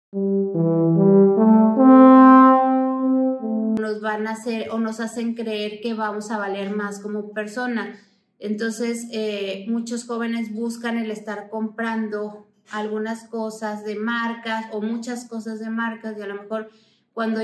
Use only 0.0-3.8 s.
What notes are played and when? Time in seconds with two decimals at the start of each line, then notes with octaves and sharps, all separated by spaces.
0.14 G3
0.55 E3
0.96 G3
1.37 A3
1.78 C4
3.01 C4
3.42 A3